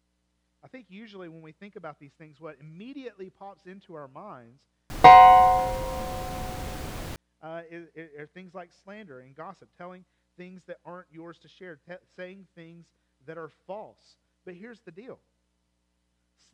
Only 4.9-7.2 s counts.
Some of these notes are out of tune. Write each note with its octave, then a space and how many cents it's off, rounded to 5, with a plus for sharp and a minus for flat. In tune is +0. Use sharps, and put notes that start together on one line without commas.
C5 +0 F#5 +0 A#5 +30